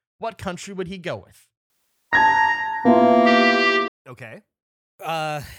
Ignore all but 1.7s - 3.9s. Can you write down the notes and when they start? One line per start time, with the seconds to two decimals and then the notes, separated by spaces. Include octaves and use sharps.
2.13 A5 A#5 G#6 A#6
2.85 A#3 B3 E4 F4
3.25 G4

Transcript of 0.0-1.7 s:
what country would he go with?